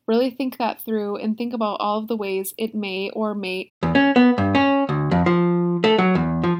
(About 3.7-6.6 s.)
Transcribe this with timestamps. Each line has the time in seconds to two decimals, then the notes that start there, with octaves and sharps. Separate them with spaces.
3.83 E2
3.95 C#4
4.16 B3
4.38 G2
4.55 C#4
4.89 D2
5.11 F2
5.26 F3
5.84 A3
5.99 F#3
6.15 E2
6.44 F3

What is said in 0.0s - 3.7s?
Really think that through and think about all of the ways it may or may